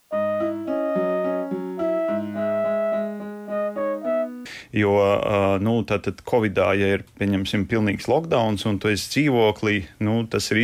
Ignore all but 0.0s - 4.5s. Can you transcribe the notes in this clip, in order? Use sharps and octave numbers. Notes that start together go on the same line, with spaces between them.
G#2 D#5
E4
C#4 D#5
F#3
C#4
F#3
E4 E5
G#2
G#3 E5
G#3
G#3
G#3
G#3 D#5
D#4 C#5
B3 E5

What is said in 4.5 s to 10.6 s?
Jo, nu, tātad, Covidā, ja ir, pieņemsim, pilnīgs lockdown un tu esi dzīvoklī, nu, tas ir